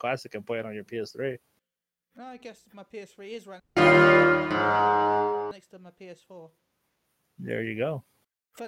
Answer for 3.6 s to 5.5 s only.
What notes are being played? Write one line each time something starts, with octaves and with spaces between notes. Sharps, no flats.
D#2 G3 F4
G#2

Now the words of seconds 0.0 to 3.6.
Classic and play it on your PS3. No, I guess my PS3 is right